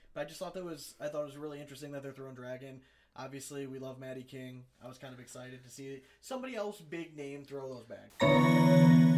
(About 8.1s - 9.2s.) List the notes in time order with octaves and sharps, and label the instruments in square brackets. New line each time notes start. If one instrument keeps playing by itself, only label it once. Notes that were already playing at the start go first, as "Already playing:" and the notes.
[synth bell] D3 E3 B3 C#5 A#5 A#6